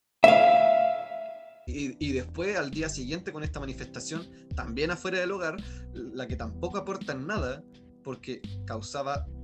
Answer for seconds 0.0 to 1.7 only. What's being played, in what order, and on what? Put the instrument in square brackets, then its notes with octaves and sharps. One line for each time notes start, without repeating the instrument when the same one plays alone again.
[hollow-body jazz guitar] E5 F5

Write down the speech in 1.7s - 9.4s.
Y, y, después, al día siguiente, con esta manifestación, también afuera del hogar, la que tampoco aporta nada, porque causaba